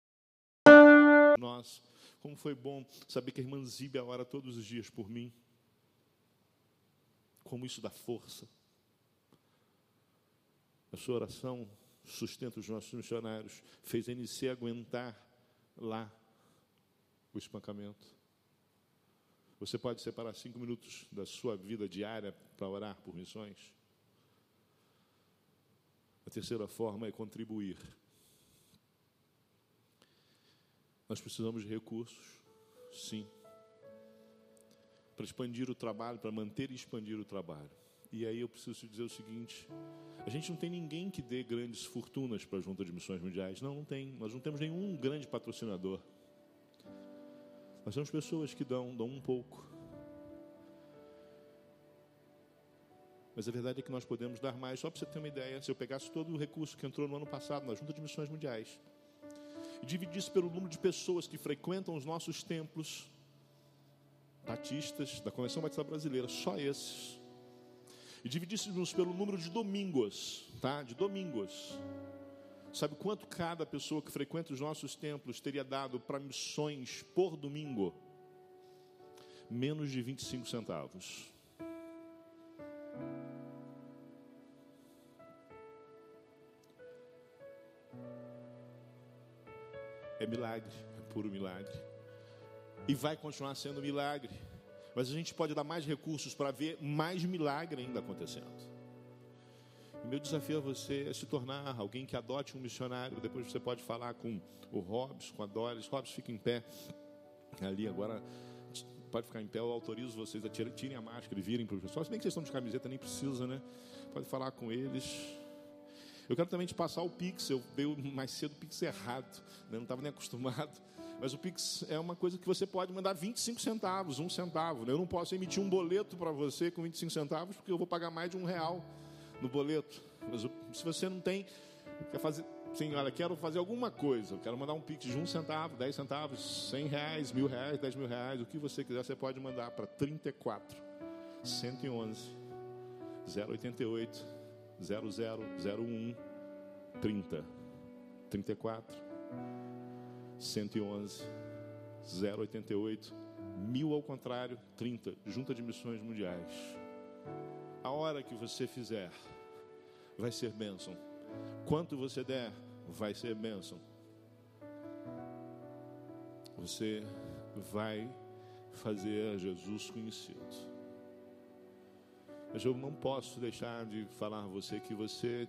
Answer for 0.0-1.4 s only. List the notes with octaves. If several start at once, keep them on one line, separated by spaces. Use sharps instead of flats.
D4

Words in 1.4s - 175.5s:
nós. Como foi bom saber que a irmã Zíbia ora todos os dias por mim. Como isso dá força. A sua oração sustenta os nossos missionários, fez a NC aguentar lá o espancamento. Você pode separar cinco minutos da sua vida diária para orar por missões? A terceira forma é contribuir. Nós precisamos de recursos, sim, para expandir o trabalho, para manter e expandir o trabalho. E aí eu preciso te dizer o seguinte: a gente não tem ninguém que dê grandes fortunas para a Junta de Missões Mundiais. Não, não tem. Nós não temos nenhum grande patrocinador. Nós temos pessoas que dão, dão um pouco. Mas a verdade é que nós podemos dar mais. Só para você ter uma ideia, se eu pegasse todo o recurso que entrou no ano passado na Junta de Missões Mundiais e dividisse pelo número de pessoas que frequentam os nossos templos batistas da Convenção Batista Brasileira, só esses, e dividíssemos pelo número de domingos, tá? De domingos. Sabe quanto cada pessoa que frequenta os nossos templos teria dado para missões por domingo? Menos de 25 centavos. É milagre, é puro milagre. E vai continuar sendo milagre. mas a gente pode dar mais recursos para ver mais milagre ainda acontecendo. Meu desafio a você é se tornar alguém que adote um missionário. Depois você pode falar com o Robson, com a Doris. Robson, fica em pé ali agora. Pode ficar em pé, eu autorizo vocês a tirem, tirem a máscara e virem para os pessoal. Se bem que vocês estão de camiseta, nem precisa, né? Pode falar com eles. Eu quero também te passar o Pix. Eu dei mais cedo o Pix errado, né? não estava nem acostumado. Mas o Pix é uma coisa que você pode mandar 25 centavos, um centavo. Né? Eu não posso emitir um boleto para você com 25 centavos, porque eu vou pagar mais de um real no boleto. Mas se você não tem, quer fazer, sim, olha, quero fazer alguma coisa, quero mandar um pix de um centavo, dez centavos, cem reais, mil reais, dez mil reais, o que você quiser, você pode mandar para 34 111 088 0001 30 34 111 088 mil ao contrário 30 Junta de Missões Mundiais a hora que você fizer, vai ser bênção. Quanto você der, vai ser bênção. Você vai fazer Jesus conhecido. Mas eu não posso deixar de falar a você que você